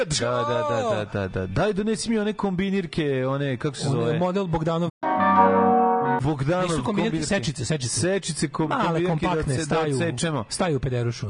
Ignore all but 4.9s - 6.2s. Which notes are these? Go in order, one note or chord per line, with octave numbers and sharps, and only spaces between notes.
C3 F#3 D#4
G2 D5
F#3 A#3 C#4
C#3 B3 F#4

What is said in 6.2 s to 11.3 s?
Bogdanov Nisu kombinirke, kombinirke. sečice, sečice. Sečice, kom, Male, kombinirke kompaktne, da, se, da staju, odsečemo. staju u pederušu.